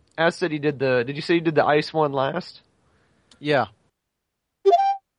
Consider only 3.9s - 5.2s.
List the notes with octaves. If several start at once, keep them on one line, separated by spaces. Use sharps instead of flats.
G4
F5
G5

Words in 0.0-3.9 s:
asked that he did the. Did you say you did the ice one last? Yeah.